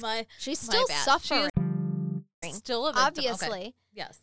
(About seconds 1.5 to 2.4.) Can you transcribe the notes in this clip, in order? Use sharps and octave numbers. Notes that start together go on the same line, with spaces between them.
D3 F3 G3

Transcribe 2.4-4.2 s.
She is still a victim. Okay. obviously, Yes.